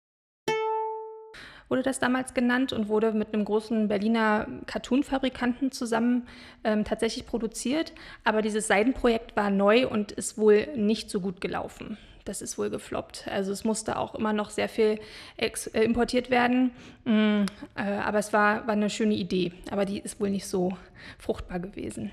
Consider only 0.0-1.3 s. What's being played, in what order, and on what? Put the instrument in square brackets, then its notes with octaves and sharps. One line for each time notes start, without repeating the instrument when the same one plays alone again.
[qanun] A4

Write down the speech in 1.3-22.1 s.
wurde das damals genannt und wurde mit einem großen Berliner Cartoon-Fabrikanten zusammen ähm, tatsächlich produziert. Aber dieses Seidenprojekt war neu und ist wohl nicht so gut gelaufen das ist wohl gefloppt. Also es musste auch immer noch sehr viel äh, importiert werden. Mm, äh, aber es war, war eine schöne Idee. Aber die ist wohl nicht so fruchtbar gewesen.